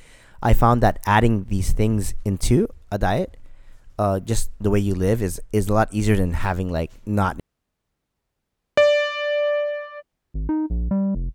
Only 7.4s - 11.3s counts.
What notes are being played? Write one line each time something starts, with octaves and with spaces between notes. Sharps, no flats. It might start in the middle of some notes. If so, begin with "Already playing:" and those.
D5
G#1
D#4
A#1
G3
F1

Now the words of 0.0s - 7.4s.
I found that adding these things into a diet uh, just the way you live is is a lot easier than having like not